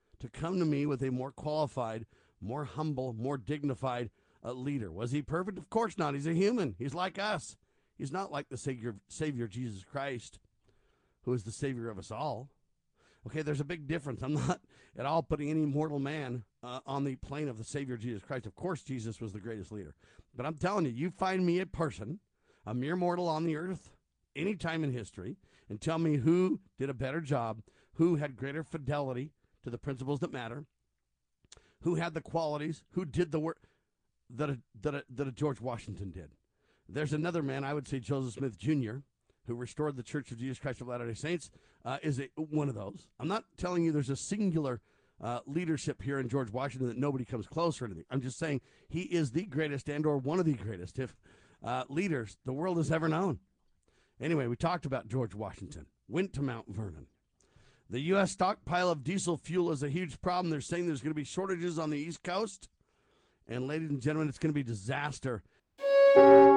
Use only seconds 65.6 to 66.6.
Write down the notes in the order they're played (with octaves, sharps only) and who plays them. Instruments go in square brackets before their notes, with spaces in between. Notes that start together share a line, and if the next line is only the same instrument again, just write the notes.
[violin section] C#5
[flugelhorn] C#4 [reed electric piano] G4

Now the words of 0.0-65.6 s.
to come to me with a more qualified, more humble, more dignified uh, leader. Was he perfect? Of course not. He's a human. He's like us. He's not like the Savior, Savior Jesus Christ, who is the Savior of us all. Okay, there's a big difference. I'm not at all putting any mortal man uh, on the plane of the Savior Jesus Christ. Of course, Jesus was the greatest leader. But I'm telling you, you find me a person, a mere mortal on the earth, any time in history and tell me who did a better job, who had greater fidelity to the principles that matter, who had the qualities, who did the work that a, that a, that a George Washington did. There's another man, I would say Joseph Smith Jr., who restored the Church of Jesus Christ of Latter-day Saints, uh, is a, one of those. I'm not telling you there's a singular uh, leadership here in George Washington that nobody comes close or anything. I'm just saying he is the greatest and or one of the greatest if uh, leaders the world has ever known. Anyway, we talked about George Washington, went to Mount Vernon. The U.S. stockpile of diesel fuel is a huge problem. They're saying there's going to be shortages on the East Coast. And, ladies and gentlemen, it's going to be disaster